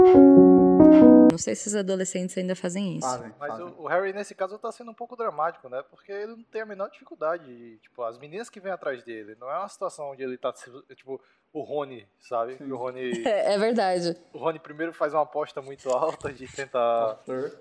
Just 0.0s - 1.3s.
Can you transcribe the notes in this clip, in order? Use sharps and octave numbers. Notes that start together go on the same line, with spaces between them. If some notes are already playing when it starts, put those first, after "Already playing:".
Already playing: F#4
C#4
F#3
C#4
D#4
B3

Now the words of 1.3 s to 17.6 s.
Não sei se os adolescentes ainda fazem isso. Fazem, Mas fazem. o, o Harry, nesse caso, tá sendo um pouco dramático, né? Porque ele não tem a menor dificuldade. de- Tipo, as meninas que vêm atrás dele. Não é uma situação onde ele tá, tipo, o Rony, sabe? Sim. O Rony, É, é verdade. o Rony primeiro faz uma aposta muito alta de tentar Fleur.